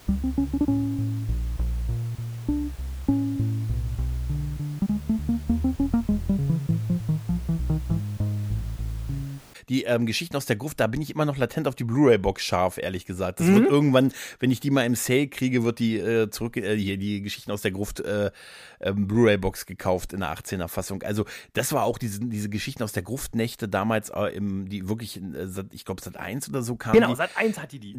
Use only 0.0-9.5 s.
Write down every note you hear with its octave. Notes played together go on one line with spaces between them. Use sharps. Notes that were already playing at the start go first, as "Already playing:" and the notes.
C#2 G3
C4
C#2 C#4
C#4
D4
A2 C#4
A2
A#1
A#1
A#2
A#2
C2 D4
C2
A2 C#4
A2
B1
B1
D3
D3
G3
D2 G#3
A3
D2
A#3
D#2 A#3
C4
E1 C#4
A#3
E1 G#3
G3
C#3
E3
A2 E3
F3
A2
D#3
B1 F3
E3
B1
D#3
G#2 E3
G#2
A1
A1
C#3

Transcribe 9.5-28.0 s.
Die ähm, Geschichten aus der Gruft, da bin ich immer noch latent auf die Blu-ray-Box scharf, ehrlich gesagt. Das Mhm. wird irgendwann, wenn ich die mal im Sale kriege, wird die äh, zurück, äh, hier, die Geschichten aus der Gruft äh, ähm, Blu-ray-Box gekauft in der 18er Fassung. Also das war auch diese, diese Geschichten aus der Gruftnächte damals, äh, im, die wirklich, äh, seit- ich glaube, seit eins oder so kamen. Genau, die. seit eins hat die die.